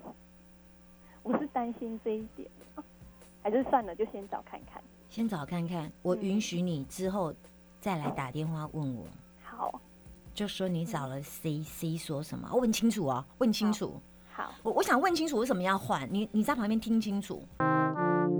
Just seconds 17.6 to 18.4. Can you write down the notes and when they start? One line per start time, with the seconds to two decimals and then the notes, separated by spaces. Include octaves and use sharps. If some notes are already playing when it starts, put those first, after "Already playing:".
Already playing: C3 D#3 C4
17.96 D3 F3 D4